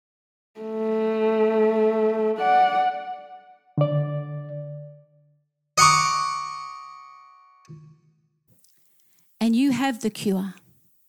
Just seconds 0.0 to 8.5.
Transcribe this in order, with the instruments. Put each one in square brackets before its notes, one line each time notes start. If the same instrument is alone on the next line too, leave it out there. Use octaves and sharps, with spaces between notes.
[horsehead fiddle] A3
D5 F#5
[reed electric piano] D3 D5
[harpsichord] D#5 F#5 A#5 C#6 D6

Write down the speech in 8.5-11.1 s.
And you have the cure.